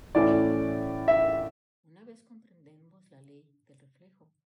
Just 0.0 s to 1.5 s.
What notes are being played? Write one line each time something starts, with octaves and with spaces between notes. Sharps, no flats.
A2 E3 A3 C#4 D5
E5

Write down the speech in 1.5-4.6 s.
Una vez comprendemos la ley del reflejo,